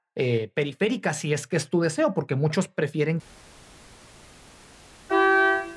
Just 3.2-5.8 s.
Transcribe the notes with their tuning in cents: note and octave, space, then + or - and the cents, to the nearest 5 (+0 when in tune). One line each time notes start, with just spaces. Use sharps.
E4 +30 G4 -30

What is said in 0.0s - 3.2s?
eh, periférica si es que es tu deseo, porque muchos prefieren